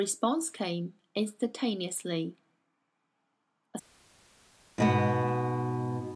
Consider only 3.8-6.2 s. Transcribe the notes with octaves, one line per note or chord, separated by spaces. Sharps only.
G#2 B2 B3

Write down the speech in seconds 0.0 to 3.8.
response came instantaneously. A